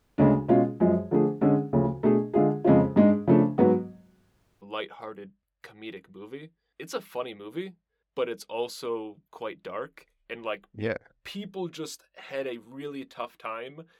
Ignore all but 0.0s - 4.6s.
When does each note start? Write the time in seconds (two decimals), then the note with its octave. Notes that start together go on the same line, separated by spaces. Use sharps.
0.18 D2 C#3 G#3 D4
0.48 B2 G#3 C#4 F4
0.80 F#2 F3 G#3
1.11 D3 F3 A3 D4 G#4
1.41 D3 G#3 C#4 G#4
1.73 D2 C#3 F3
2.03 B2 A3 D4 G#4
2.34 D3 G#3 D4 F4 G#4
2.65 F2 C#3 G#3 C#4 F4
2.96 G#2 G#3 D4
3.27 C#3 F3 A3 D4
3.58 G#2 F#3 B3 F#4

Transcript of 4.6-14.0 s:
lighthearted comedic movie. It's a funny movie, but it's also quite dark, and like Yeah. people just had a really tough time